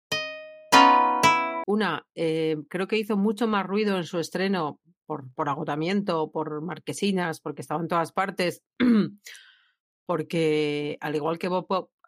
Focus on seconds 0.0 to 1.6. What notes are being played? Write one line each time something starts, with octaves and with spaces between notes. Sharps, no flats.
D#5
B3 C#4 D#4 F4 B4
E4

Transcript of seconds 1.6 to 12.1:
Una, eh, creo que hizo mucho más ruido en su estreno por, por agotamiento, por marquesinas, porque estaba en todas partes. porque al igual que Bob